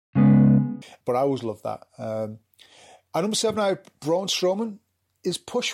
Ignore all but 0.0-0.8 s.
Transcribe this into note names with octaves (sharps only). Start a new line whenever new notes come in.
C#3 G#3 B3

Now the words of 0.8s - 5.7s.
But I always loved that. Um, and number seven, I have Braun Strowman. His push